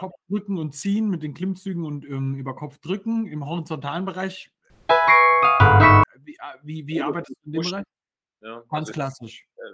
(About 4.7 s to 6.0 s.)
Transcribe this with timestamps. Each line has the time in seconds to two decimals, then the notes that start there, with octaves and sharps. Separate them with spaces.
4.89 B4 E5 G#5
5.07 C#6 A#6 C7 D7
5.42 F5 D#6
5.60 G1 G#2 F5 B5 F#6
5.80 D#4 E5 B5 C#6 B6 E7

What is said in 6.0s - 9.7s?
Wie, äh, wie, wie arbeitest du in dem. Bereich? Ja, Ganz also, klassisch.